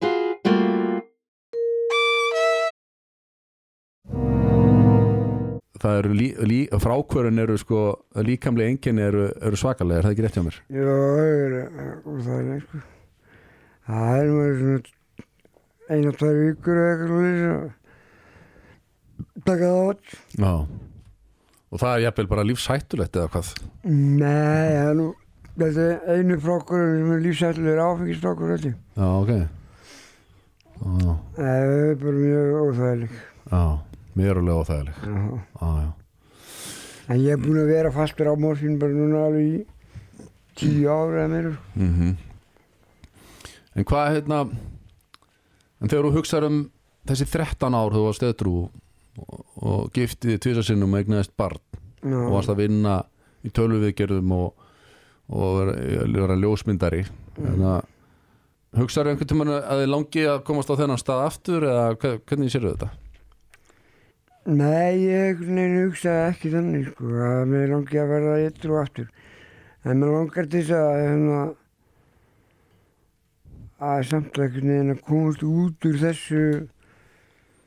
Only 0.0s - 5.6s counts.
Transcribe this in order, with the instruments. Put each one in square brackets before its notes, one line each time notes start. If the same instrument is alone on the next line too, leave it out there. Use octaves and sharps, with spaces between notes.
[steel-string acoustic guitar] F4 F#4 G#4 B4
G3 A3 A#3 F4 F#4
[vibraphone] A#4
[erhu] D6
E5
[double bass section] C2 A2 D#3 A#3 B3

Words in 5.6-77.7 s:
það eru lí, lí, frákvörun eru sko líkamlega enginni eru, eru svakalega, er það ekki rétt hjá mér? já, það er og það er sko. maður svona eina, tvær vikur eða eitthvað svoleiðis að taka það átt Já. Og það er jafnvel bara lífshættulegt eða hvað? Nei, það er nú þetta er einu frákurinn sem er held ég. Já, ok. Já, það er bara mjög óþægileg já, óþægileg já Já, já, En ég er búin að vera fastur á morfín bara núna alveg í tíu ára eða meira. mm En hvað hérna en þegar þú hugsaður um þessi 13 ár þú var stöðtrú og, og giftið tvisasinnum og eignaðist barn Já, og varst að vinna í tölvuviðgerðum og, og vera, ljósmyndari mm. hugsaður einhvern tímann að þið langi að komast á þennan stað aftur eða hve- hvernig sérðu þetta? Nei, ég hugsaði ekki þannig sko, að mér langi að verða yttur og aftur. En mér langar til þess að hérna að samt ekkert neina komast út úr þessu